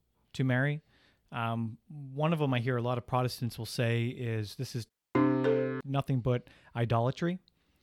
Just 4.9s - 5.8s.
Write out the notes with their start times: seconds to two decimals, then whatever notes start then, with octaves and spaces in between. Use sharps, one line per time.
5.15 C3 D4
5.44 A4 C5